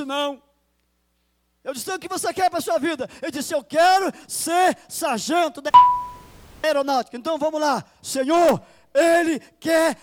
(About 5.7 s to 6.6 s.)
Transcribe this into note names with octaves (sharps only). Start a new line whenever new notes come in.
B5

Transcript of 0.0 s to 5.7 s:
não. Eu disse: o que você quer para a sua vida? Eu disse: eu quero ser sargento da